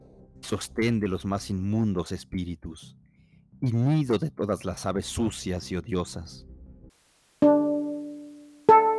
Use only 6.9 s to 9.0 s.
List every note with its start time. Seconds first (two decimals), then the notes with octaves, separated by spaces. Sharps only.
7.42 D4
8.69 A4